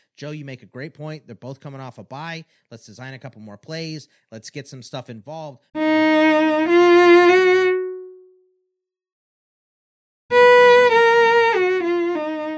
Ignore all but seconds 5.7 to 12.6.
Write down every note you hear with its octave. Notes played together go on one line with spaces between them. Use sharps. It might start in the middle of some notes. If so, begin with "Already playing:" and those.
D#4
F4
F#4
B4
A#4
F#4
F4
D#4